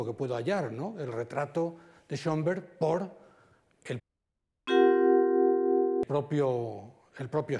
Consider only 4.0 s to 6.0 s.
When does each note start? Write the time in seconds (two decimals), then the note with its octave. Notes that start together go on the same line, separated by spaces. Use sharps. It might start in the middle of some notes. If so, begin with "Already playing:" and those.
4.67 C4 F4 G4 A#4 F#5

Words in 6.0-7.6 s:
propio, el propio